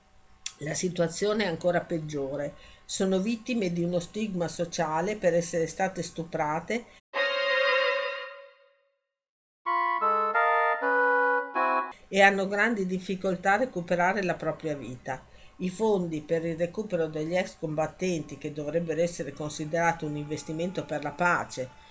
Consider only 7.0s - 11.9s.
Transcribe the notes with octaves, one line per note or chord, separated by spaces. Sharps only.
C5 C#5 D#6 F6 A#6
F4 B5 C#6
G#3 A4 E6
A#4 D#5 F5 A5
C#4 B4
C4 E4 F#4 G#5